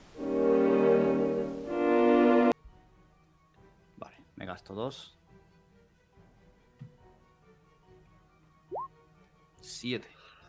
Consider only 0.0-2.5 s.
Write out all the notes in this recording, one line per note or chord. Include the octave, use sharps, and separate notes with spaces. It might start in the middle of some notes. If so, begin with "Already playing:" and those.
D#3 G3 A#3 C#4
B3 D4 F4 A#4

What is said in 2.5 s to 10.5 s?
vale, me gasto dos. Siete.